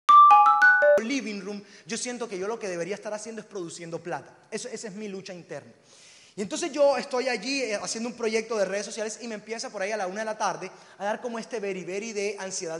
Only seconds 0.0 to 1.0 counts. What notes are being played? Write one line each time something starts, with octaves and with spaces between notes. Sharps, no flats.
D6
G#5
E6
F#6
D5